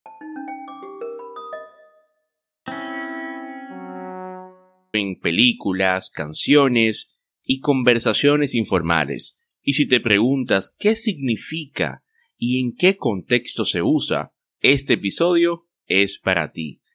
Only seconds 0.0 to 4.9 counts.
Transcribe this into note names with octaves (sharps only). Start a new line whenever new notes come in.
A5
D#4
C#4
G5
D6
G4
A#4
B5
D#6
D#5
C4 C#4 E4
F#3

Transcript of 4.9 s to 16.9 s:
en películas, canciones y conversaciones informales. Y si te preguntas qué significa y en qué contexto se usa, este episodio es para ti.